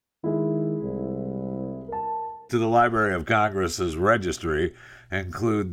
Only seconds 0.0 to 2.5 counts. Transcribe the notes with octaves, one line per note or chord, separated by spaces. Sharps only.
D#3 G#3 E4
C2
A#4 A5